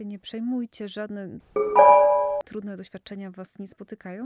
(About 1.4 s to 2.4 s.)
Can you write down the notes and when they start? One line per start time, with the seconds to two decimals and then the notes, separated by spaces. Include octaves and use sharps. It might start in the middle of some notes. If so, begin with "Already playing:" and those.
1.56 G#4
1.76 D5 G#5 B5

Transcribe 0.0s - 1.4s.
nie przejmujcie, żadne